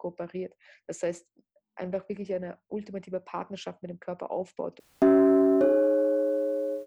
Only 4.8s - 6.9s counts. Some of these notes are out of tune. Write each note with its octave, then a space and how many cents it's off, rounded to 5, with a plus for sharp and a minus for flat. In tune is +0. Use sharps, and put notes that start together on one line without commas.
C#4 +10 F#4 +45 E5 -15
D#4 -25 G#4 +0 C#5 -25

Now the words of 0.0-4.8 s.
kooperiert. Das heißt, einfach wirklich eine ultimative Partnerschaft mit dem Körper aufbaut